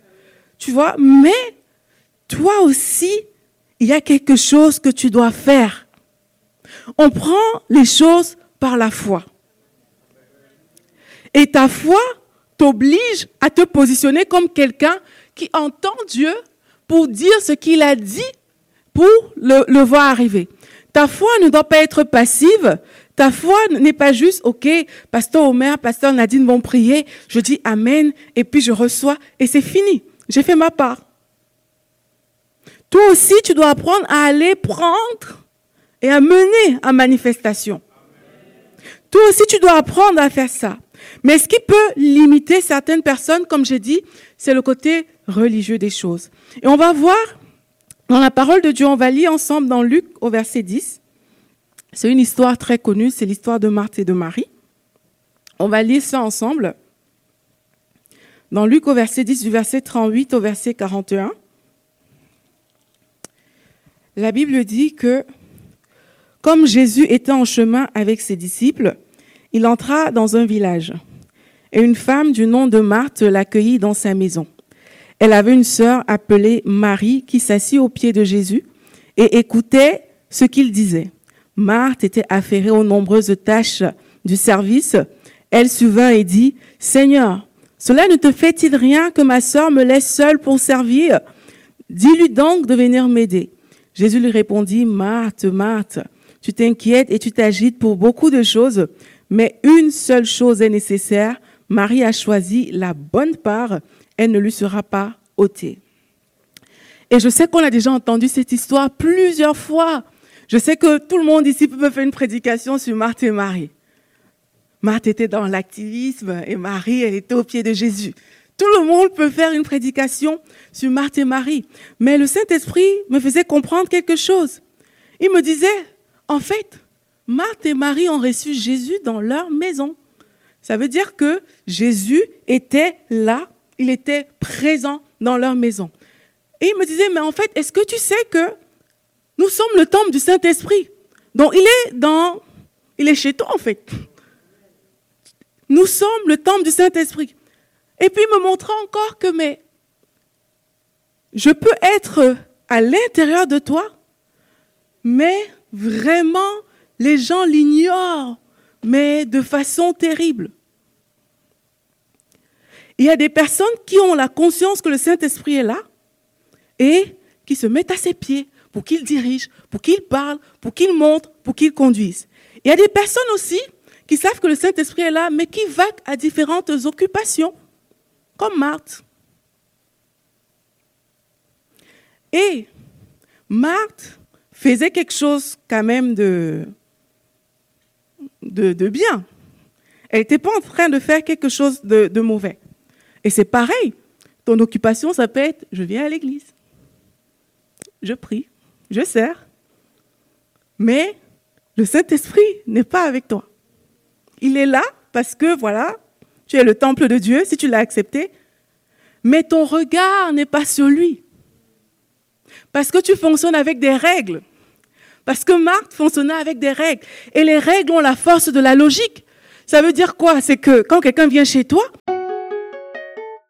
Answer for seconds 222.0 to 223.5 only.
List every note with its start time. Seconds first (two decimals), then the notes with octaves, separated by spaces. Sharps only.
222.08 F#4 F#5
222.29 G#4
222.51 G#4
222.73 C#5
222.95 D#5
223.17 A4